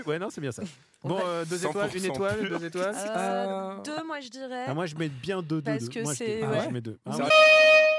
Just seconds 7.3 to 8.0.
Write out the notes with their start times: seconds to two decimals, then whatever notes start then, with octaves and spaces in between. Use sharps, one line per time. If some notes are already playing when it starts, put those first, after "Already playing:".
Already playing: D#5